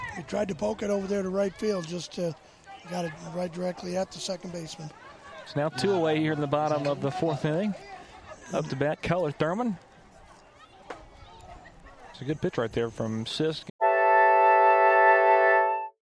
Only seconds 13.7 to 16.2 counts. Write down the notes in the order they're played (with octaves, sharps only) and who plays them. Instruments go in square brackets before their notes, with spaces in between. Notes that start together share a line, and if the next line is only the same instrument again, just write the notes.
[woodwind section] G4 A4 B4 C#5 E5 A5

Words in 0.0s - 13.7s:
He tried to poke it over there to right field, just uh, got it right directly at the second baseman. It's now two away here in the bottom of the fourth inning. Up to bat, Cutler Thurman. It's a good pitch right there from Sisk.